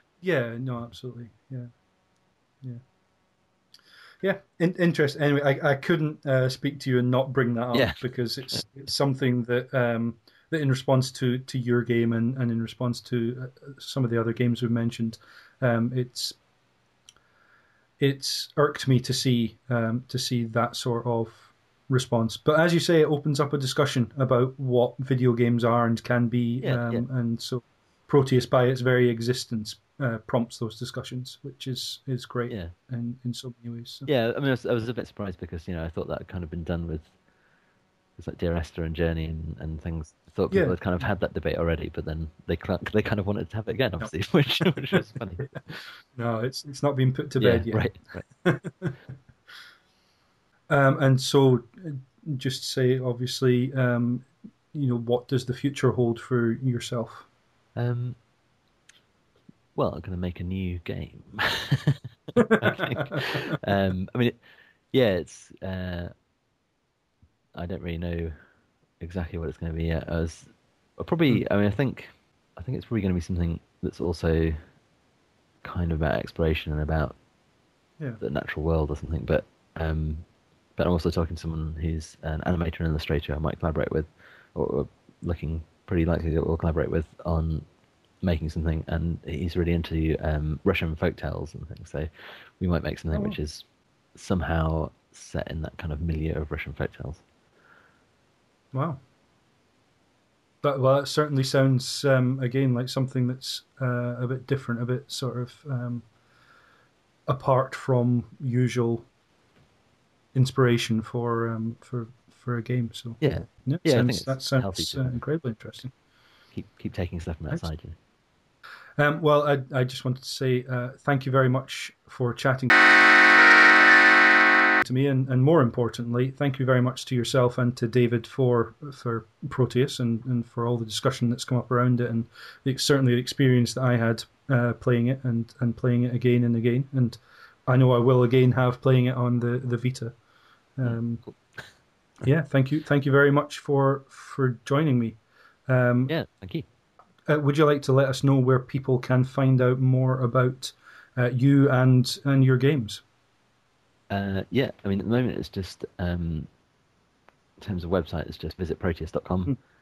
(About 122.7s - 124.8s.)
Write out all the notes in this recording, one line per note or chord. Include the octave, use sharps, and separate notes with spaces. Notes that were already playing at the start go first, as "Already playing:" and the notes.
Already playing: A3 C4 D#4 F#4
A#4
D5